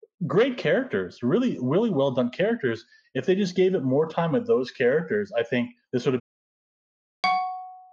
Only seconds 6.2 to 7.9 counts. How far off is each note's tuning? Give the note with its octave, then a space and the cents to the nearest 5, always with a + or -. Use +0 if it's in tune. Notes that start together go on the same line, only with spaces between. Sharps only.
F#5 +0 C#6 +0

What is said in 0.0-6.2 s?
great characters, really really well done characters. If they just gave it more time with those characters, I think this would have